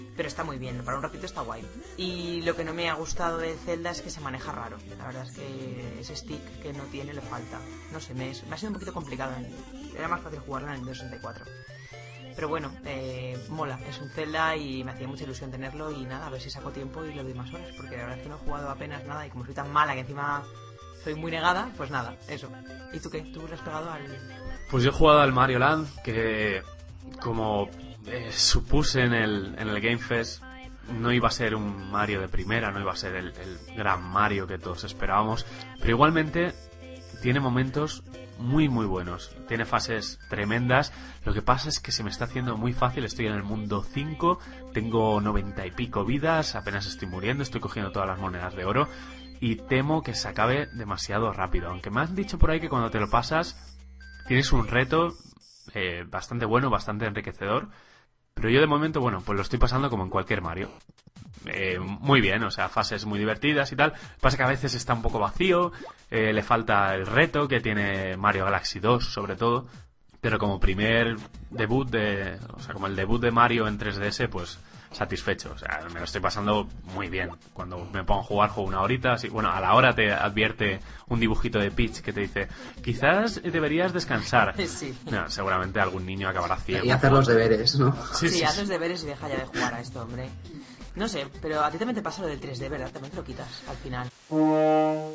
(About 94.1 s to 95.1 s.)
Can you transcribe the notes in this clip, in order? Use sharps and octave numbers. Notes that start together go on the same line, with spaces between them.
D#3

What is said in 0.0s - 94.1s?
pero está muy bien, para un ratito está guay. Y lo que no me ha gustado de Zelda es que se maneja raro. La verdad es que ese stick que no tiene le falta. No sé, me, ha sido un poquito complicado. Era más fácil jugarlo en el 64. Pero bueno, eh, mola, es un Zelda y me hacía mucha ilusión tenerlo y nada, a ver si saco tiempo y le doy más horas, porque la verdad es que no he jugado apenas nada y como soy tan mala que encima soy muy negada, pues nada, eso. ¿Y tú qué? ¿Tú has pegado al...? Pues yo he jugado al Mario Land, que como eh, supuse en el, en el Game Fest no iba a ser un Mario de primera, no iba a ser el, gran Mario que todos esperábamos, pero igualmente tiene momentos muy muy buenos, tiene fases tremendas, lo que pasa es que se me está haciendo muy fácil, estoy en el mundo 5, tengo 90 y pico vidas, apenas estoy muriendo, estoy cogiendo todas las monedas de oro y temo que se acabe demasiado rápido, aunque me han dicho por ahí que cuando te lo pasas tienes un reto eh, bastante bueno, bastante enriquecedor, pero yo de momento, bueno, pues lo estoy pasando como en cualquier Mario. Eh, muy bien, o sea, fases muy divertidas y tal. Pasa que a veces está un poco vacío, eh, le falta el reto que tiene Mario Galaxy 2, sobre todo. Pero como primer debut de, o sea, como el debut de Mario en 3DS, pues satisfecho. O sea, me lo estoy pasando muy bien. Cuando me pongo a jugar, juego una horita. Así, bueno, a la hora te advierte un dibujito de Peach que te dice, quizás deberías descansar. Sí. seguramente algún niño acabará ciego. Y hacer los deberes, ¿no? Sí, sí, haz los deberes y deja ya de jugar a esto, hombre. No sé, pero a ti también te pasa lo del 3D, ¿verdad? También te lo quitas al final.